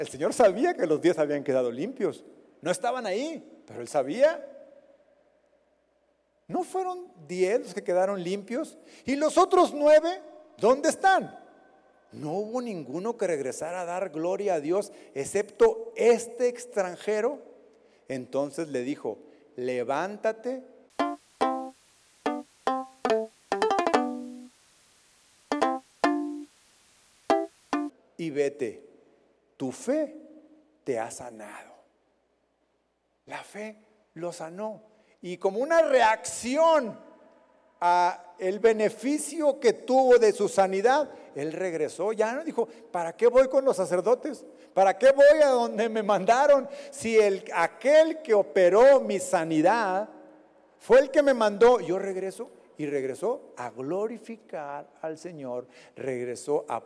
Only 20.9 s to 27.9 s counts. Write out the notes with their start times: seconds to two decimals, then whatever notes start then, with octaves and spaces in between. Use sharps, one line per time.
20.99 D4 F4
21.41 C4 E4
22.26 B3 D4
22.67 C4
23.05 B3
23.10 A3
23.52 G3
23.62 A4
23.70 G4
23.79 F4
23.87 E4
23.94 B3 D4
25.52 D4
25.62 C4 E4
26.04 D4 F4
27.30 E4 G4
27.73 D4 F4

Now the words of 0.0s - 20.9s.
El Señor sabía que los diez habían quedado limpios. No estaban ahí, pero él sabía. ¿No fueron diez los que quedaron limpios? ¿Y los otros nueve, dónde están? No hubo ninguno que regresara a dar gloria a Dios, excepto este extranjero. Entonces le dijo, levántate